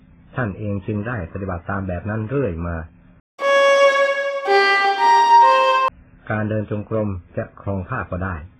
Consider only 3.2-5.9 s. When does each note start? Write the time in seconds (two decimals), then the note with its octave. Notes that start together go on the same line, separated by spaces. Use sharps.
3.42 C#5
4.47 G4
4.99 A#5
5.43 C5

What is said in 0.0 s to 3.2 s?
ท่านเองจึงได้ปฏิบัติตามแบบนั้นเรื่อยมา